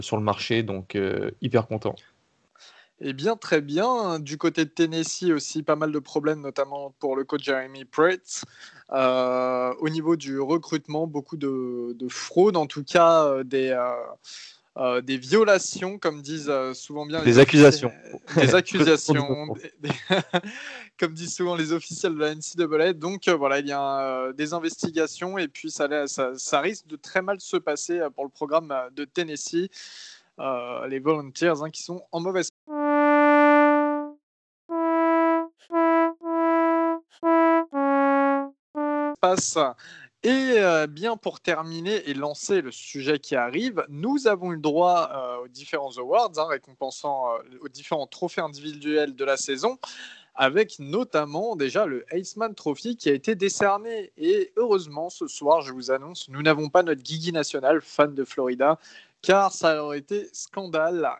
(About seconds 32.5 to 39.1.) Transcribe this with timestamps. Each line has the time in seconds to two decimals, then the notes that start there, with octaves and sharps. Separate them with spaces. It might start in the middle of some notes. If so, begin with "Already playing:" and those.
32.70 D4
34.72 E4
35.73 E4
36.23 E4
37.24 E4
37.75 C#4
38.76 D4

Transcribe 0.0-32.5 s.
sur le marché, donc hyper content. Eh bien, très bien. Du côté de Tennessee aussi, pas mal de problèmes, notamment pour le coach Jeremy Pratt. Euh, au niveau du recrutement, beaucoup de, fraude, en tout cas euh, des, euh, des violations, comme disent souvent bien. Des accusations. Des accusations, comme disent souvent les officiels de la NCAA. Donc voilà, il y a des investigations et puis ça, ça, ça risque de très mal se passer pour le programme de Tennessee. Euh, les Volunteers hein, qui sont en mauvaise